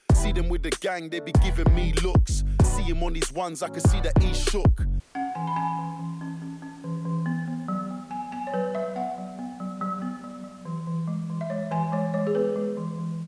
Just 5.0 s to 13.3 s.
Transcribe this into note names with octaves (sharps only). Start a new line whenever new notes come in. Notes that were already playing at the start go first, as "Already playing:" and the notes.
C#4 F#5
E3 G#5
B5
C#4 G#5
E3
E3
C#4
C#4
C#4
E3
E3
B3
B3
F#3
B3
B3 G#5
B3 G#5
C#5
F#3 B4
F#3 E5
B3 F#5
F#3
B3
F#3
F#3
B3
F#3
F#3
E3
E3
G#3
E3
E5
G#3 C#5
E3 G#5
G#3 C#5
G#3 C#5
G#4
B3 B4
G#3
E3
E3